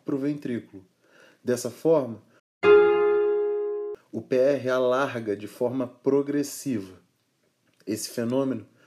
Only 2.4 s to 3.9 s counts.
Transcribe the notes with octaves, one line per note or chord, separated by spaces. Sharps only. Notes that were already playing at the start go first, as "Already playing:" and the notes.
F4 G#4 F5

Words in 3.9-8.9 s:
o PR alarga de forma progressiva. Esse fenômeno